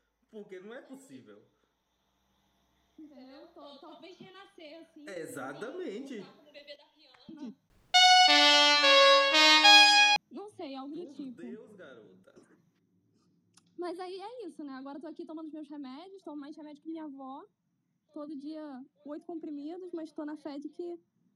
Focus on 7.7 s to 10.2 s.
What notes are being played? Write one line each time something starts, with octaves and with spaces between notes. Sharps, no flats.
F#5
D4
C#5
D#4
G#5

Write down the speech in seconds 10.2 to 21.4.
Não sei, algo do tipo. Deus, garota. Mas aí é isso, né? Agora eu tô aqui tomando os meus remédios, tomo mais remédio que minha avó. Todo dia oito comprimidos, mas tô na fé de que